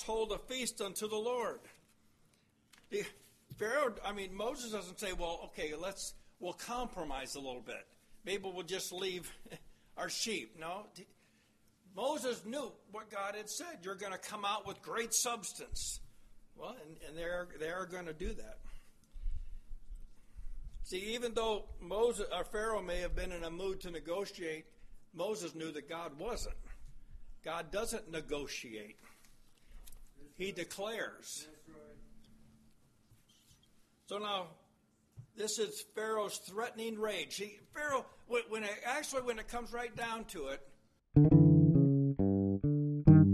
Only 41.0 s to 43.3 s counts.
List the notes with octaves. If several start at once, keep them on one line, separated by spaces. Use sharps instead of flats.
D3
D#3
F#2 D3 E3
C#3
G2
D3
G2 D#3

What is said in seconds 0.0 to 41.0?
hold a feast unto the Lord. The, Pharaoh, I mean, Moses doesn't say, well, okay, let's, we'll compromise a little bit. Maybe we'll just leave our sheep. No. Moses knew what God had said. You're going to come out with great substance. Well, and, and they're, they're going to do that. See, even though Moses or Pharaoh may have been in a mood to negotiate, Moses knew that God wasn't. God doesn't negotiate. He declares. So now, this is Pharaoh's threatening rage. He, Pharaoh, when, it, actually when it comes right down to it,